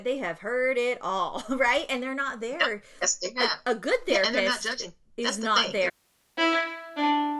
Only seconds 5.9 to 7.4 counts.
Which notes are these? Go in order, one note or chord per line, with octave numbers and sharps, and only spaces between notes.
E4
D4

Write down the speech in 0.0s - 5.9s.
They have heard it all, right? And they're not there. Yes, they have. A, a good therapist yeah, and they're not judging. That's is the not thing. there.